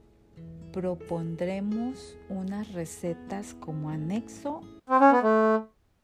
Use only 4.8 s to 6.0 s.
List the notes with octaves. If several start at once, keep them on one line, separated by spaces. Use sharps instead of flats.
C4
C#4
B3
A3